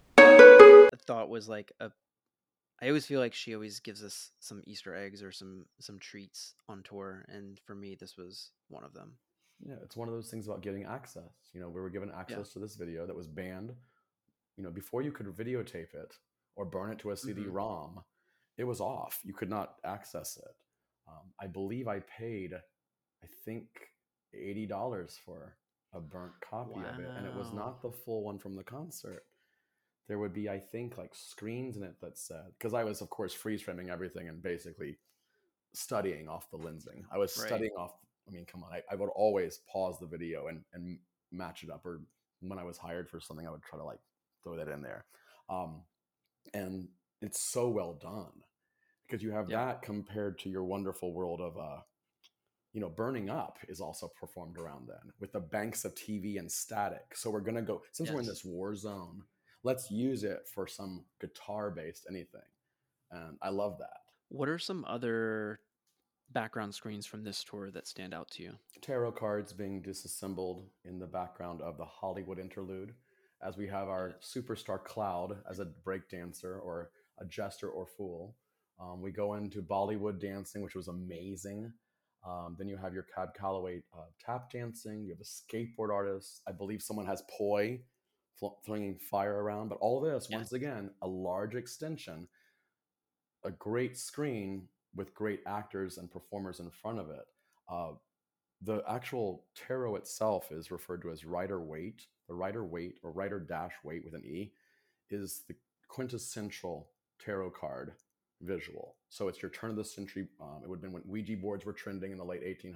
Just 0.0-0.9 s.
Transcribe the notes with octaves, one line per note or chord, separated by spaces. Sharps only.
D#4 C#5
B4
G#4